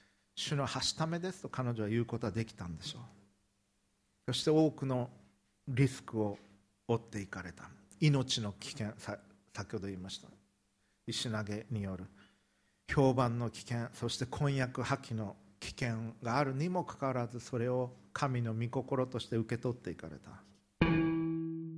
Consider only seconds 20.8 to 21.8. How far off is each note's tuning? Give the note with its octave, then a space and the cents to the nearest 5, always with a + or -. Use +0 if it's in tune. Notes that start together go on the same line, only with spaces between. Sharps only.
E3 -20